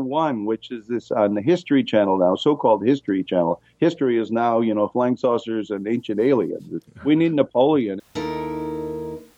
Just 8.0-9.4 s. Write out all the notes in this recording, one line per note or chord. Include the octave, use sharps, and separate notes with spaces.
D#2 D#4 E4 A4 A#4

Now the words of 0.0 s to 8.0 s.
One which is this on the history channel now so-called history channel history is now you know flying saucers and ancient aliens. We need napoleon